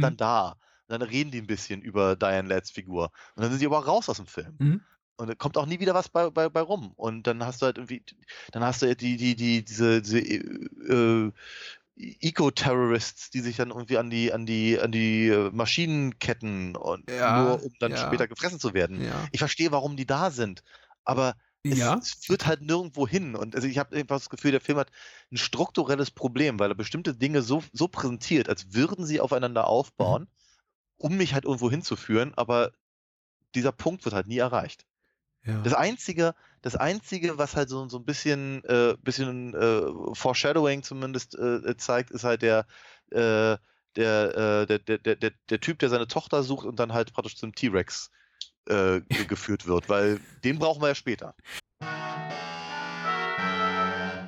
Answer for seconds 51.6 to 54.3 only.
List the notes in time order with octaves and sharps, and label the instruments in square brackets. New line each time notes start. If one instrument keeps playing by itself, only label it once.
[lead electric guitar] D#3 [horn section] A3 F#4
[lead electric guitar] G#4 D5
[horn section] D4
[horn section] F#4 A#4 [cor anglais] E5
[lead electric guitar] F#2 [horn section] A4 A#4 G5